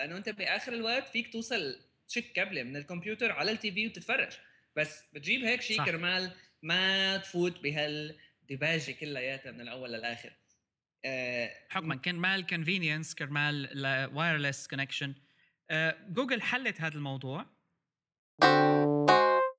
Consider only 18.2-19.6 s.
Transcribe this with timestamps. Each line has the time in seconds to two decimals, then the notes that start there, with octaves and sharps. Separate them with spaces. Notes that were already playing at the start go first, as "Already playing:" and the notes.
18.42 D3 C4 F#4 G4
19.08 G#3 F#4 C5